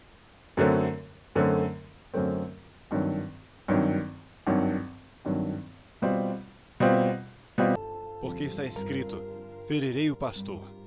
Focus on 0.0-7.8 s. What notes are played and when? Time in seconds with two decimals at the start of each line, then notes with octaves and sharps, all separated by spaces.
0.57 F#2 D3 F#3 A3 C4
1.35 F#2 D3 F#3 A3 C4
2.14 F#2 D3 F#3 A3 C4
2.91 G#1 G2 D#3 F#3
3.68 G#1 G2 D#3 F#3
4.47 G#1 G2 D#3 F#3
5.25 G#1 G2 D#3 F#3
6.02 B2 G3 C4 F4
6.80 B2 G3 C4 F4
7.58 B2 G3 C4 F4